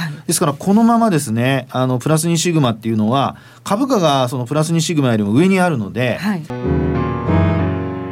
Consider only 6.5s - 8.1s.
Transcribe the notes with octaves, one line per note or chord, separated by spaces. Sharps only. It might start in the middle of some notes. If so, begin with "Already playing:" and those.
Already playing: B2 B3
D#2 C#3 F#3
A#2 A#3
F#2 E3 G#3 D#4
F#2 F#3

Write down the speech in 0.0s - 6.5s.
ですからこのままですねあのプラス2シグマっていうのは株価がそのプラス2シグマよりも上にあるので、はい